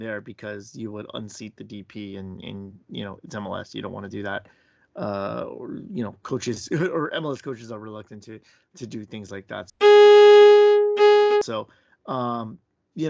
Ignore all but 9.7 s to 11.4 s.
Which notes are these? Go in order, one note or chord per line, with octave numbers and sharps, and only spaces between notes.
G#4
G#4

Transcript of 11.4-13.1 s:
So um you